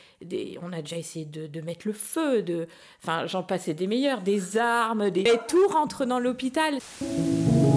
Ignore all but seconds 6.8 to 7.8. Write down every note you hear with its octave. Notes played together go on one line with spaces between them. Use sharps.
C#4 E4
E3
A#2
C#3 A#3 E4
C#4 D4 G#4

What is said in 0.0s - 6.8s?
des, on a déjà essayé de, de mettre le feu, de, enfin j'en passais des meilleurs, des armes, des, et tout rentre dans l'hôpital.